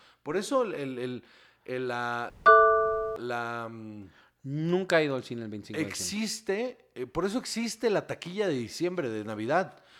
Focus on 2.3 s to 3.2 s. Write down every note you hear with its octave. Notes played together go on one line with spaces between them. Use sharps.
A4 E5 D6 F#6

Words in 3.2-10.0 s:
la, mm, Nunca he ido al cine el 25 de diciembre. existe, eh, por eso existe la taquilla de diciembre, de Navidad.